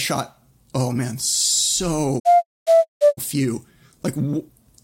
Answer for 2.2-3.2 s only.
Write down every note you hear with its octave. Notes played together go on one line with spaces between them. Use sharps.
F5
E5
D5